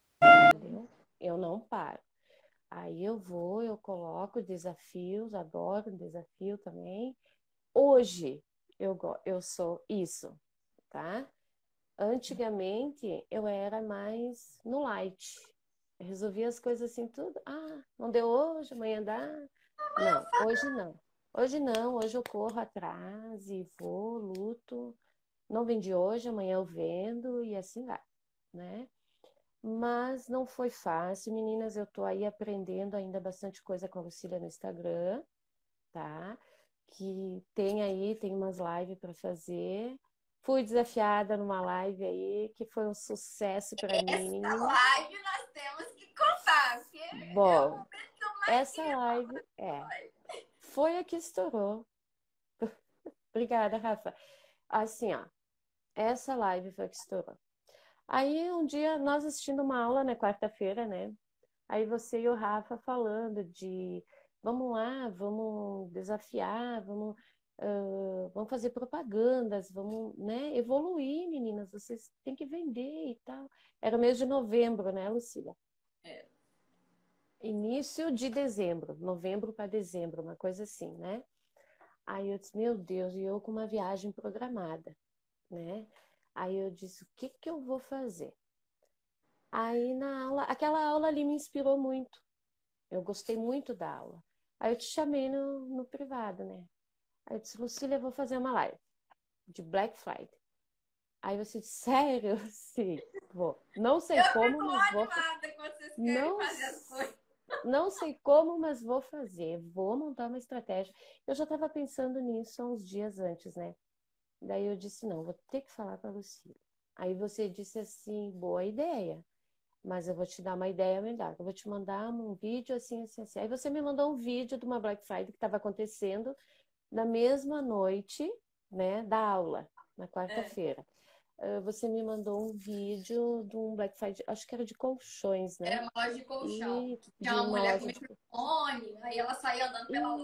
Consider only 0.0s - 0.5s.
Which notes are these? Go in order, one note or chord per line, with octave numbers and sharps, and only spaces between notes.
F5